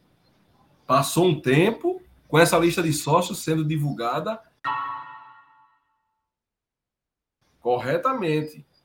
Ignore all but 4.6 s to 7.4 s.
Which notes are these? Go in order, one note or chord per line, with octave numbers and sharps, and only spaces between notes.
A5 B5 C#6 E6 F6 A#6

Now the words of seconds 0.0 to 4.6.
Passou um tempo com essa lista de sócios sendo divulgada